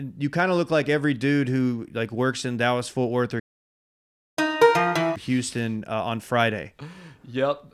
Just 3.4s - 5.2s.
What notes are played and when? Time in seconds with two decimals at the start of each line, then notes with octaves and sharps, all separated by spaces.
4.38 D#4
4.61 A#4
4.75 F3
4.95 E3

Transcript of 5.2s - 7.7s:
Houston uh, on Friday, yep.